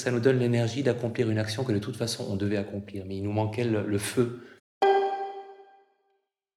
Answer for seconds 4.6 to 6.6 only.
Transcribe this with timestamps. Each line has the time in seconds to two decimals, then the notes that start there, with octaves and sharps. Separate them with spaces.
4.82 G4 G5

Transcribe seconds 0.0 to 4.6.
ça nous donne l'énergie d'accomplir une action que de toute façon on devait accomplir, mais il nous manquait le, feu